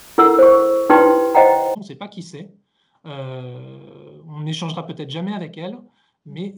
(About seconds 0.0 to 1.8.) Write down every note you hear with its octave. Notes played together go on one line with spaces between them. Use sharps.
E4 A4 A#4 F#5 E6
C5 C#6
D#4 E4 G4 B4 G5 C6
C5 D#5 F#5 G5 A#5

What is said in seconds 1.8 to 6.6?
on ne sait pas qui c'est, euh, on n'échangera peut-être jamais avec elle, mais